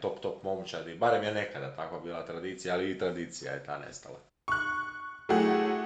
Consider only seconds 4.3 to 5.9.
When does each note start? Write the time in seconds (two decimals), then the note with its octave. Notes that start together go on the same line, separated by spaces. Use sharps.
4.48 C#6 F#6
5.29 F#3 A3 E4 G4 G#4 F#5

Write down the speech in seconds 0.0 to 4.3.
top top momčadi. Barem je nekada takva bila tradicija, ali i tradicija je ta nestala.